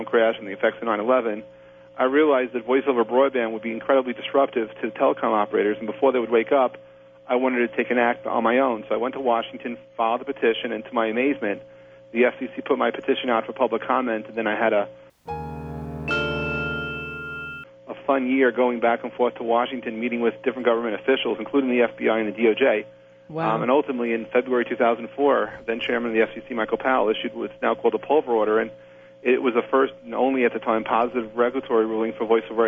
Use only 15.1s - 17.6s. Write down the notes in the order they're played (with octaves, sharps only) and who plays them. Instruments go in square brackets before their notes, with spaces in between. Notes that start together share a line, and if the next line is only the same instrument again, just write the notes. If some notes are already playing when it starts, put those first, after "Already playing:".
[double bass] D#2 C#3 [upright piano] A#4 G#5
[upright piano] D4 F4 A4 [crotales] F6 E7